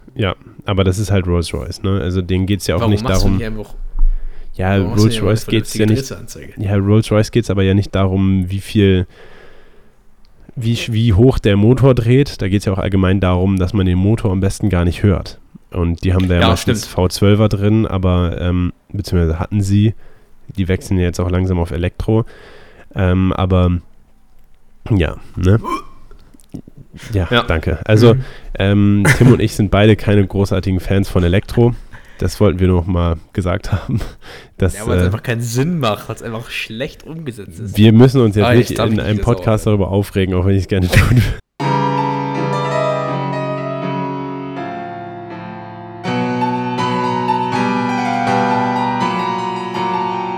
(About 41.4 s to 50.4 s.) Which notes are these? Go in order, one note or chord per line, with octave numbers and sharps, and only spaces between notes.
C#3 E3 G3 A#5
A5
C#3 E3 G3
D5
E5
D#5
G5
C#3 F#3
D#5
E5
C#3 F#3
A2 F3 F5
A2 F3
B2 F#3 F#5
A5
B2 F#3 B5
A#5
A5
B2 G3 G#5
G5
F#5
F5
F#5
B2 G3 G5
A5
A#5
A#2 F#3 B5
A#5
B5
A#5
A#2 F#3 A#5
A5
G5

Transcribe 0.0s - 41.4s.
Ja, aber das ist halt Rolls-Royce, ne? Also denen geht es ja auch Warum nicht darum. nicht einfach ja, Rolls-Royce geht es ja nicht. Ja, Rolls-Royce geht es aber ja nicht darum, wie viel, wie, wie hoch der Motor dreht. Da geht es ja auch allgemein darum, dass man den Motor am besten gar nicht hört. Und die haben da ja, Ja, meistens stimmt. V12er drin, aber ähm, beziehungsweise hatten sie. Die wechseln ja jetzt auch langsam auf Elektro. Ähm, aber ja, ne? Ja, Ja. danke. Also, Mhm. ähm, Tim und ich sind beide keine großartigen Fans von Elektro. Das wollten wir noch mal gesagt haben. Dass, Ja, weil es äh, einfach keinen Sinn macht, weil es einfach schlecht umgesetzt ist. wir müssen uns jetzt Ah, nicht in einem auch, Podcast ja. darüber aufregen, auch wenn ich es gerne tun